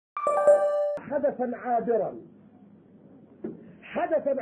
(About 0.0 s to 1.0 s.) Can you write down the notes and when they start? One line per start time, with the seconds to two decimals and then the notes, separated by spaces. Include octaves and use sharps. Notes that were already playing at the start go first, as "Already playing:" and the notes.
0.17 D6
0.27 D5
0.37 G5
0.47 D5